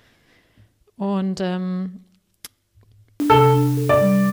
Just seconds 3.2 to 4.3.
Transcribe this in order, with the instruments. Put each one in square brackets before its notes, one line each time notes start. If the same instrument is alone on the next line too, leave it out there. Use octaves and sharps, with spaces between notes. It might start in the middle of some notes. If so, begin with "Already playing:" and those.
Already playing: [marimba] D4
[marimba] C3 [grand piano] A4
[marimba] D4
A4
[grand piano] D5
[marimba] G3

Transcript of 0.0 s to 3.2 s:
Und ähm,